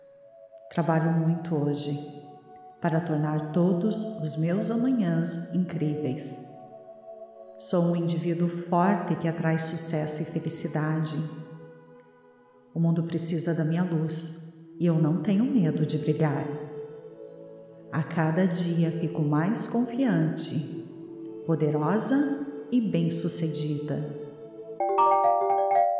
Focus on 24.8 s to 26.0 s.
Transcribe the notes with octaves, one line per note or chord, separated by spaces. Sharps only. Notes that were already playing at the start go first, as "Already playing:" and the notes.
Already playing: F4 D5 G5
G4
A#5 D6
D5
G5
D5 F5
G4
G5
D5
G5
D5 F5